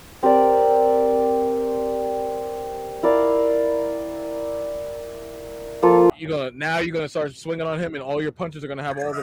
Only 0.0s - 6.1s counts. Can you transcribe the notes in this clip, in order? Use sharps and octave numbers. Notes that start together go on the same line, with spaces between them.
C4 G4 A#4 D5
E4 A#4 D5 F5
F3 A#3 F4 A4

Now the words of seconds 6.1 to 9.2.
You gonna now? You gonna start swinging on him, and all your punches are gonna have all the